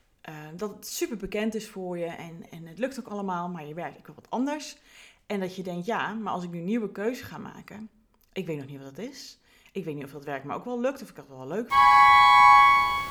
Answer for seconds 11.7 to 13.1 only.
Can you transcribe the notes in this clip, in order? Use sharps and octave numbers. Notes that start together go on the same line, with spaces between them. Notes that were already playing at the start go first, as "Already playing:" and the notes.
G#5 B5 C#6